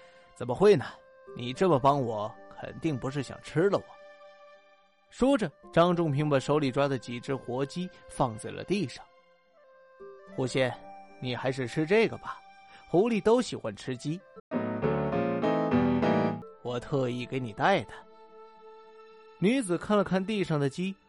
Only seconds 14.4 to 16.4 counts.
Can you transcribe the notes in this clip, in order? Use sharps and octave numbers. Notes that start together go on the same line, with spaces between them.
A2 F#3 B3 D#4
D2 D3 F#3 A3 C#4
A#2 F3 G#3 C#4
E3 A3 C4 D#4
E2 B2 G3
A2 E3 G3 A#3 D#4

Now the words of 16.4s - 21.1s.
我特意给你带的。女子看了看地上的鸡，